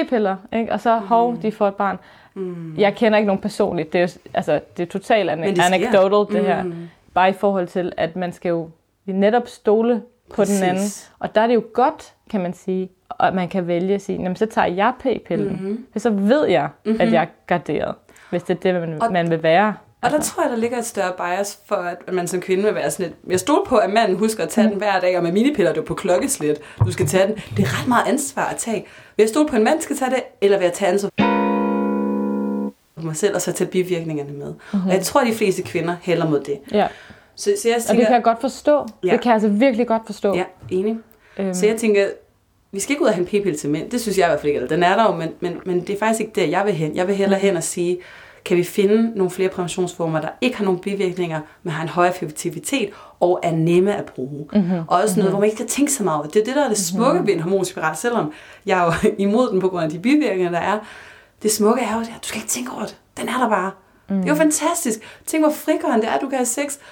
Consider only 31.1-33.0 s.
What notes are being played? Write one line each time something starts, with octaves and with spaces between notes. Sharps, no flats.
G#3 C#4 F4 A#4 B4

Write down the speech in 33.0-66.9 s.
for mig selv, og så tage bivirkningerne med? Mm-hmm. Og jeg tror, de fleste kvinder hælder mod det. Ja. Så, så jeg Og tænker... det kan jeg godt forstå. Ja. Det kan jeg altså virkelig godt forstå. Ja, enig. Øhm, Så jeg tænker, vi skal ikke ud og en p-pille til mænd. Det synes jeg i hvert fald ikke. Den er der jo, men, men, men det er faktisk ikke der, jeg vil hen. Jeg vil hellere hen og sige, kan vi finde nogle flere præventionsformer, der ikke har nogen bivirkninger, men har en høj effektivitet og er nemme at bruge. Mm-hmm. Og også noget, hvor man ikke skal tænke så meget over. Det er det, der er det smukke ved en hormonspiral, selvom jeg er jo imod den på grund af de bivirkninger, der er. Det smukke er jo, at du skal ikke tænke over det. Den er der bare. Mm. Det er jo fantastisk. Tænk, hvor frigørende det er, at du kan have sex